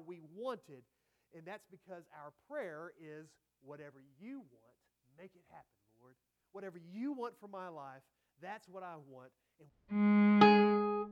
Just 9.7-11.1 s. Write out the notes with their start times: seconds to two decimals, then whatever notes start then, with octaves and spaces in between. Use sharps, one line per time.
9.92 G#3
10.41 G#4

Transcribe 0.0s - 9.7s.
we wanted. And that's because our prayer is whatever you want, make it happen, Lord. Whatever you want for my life, that's what I want. And